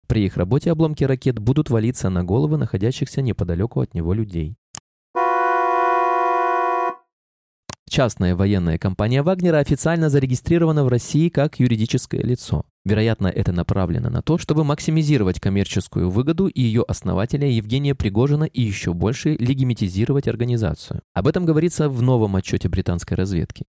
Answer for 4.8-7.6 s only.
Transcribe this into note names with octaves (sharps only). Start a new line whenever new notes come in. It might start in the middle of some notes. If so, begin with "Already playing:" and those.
F4 F#4 B4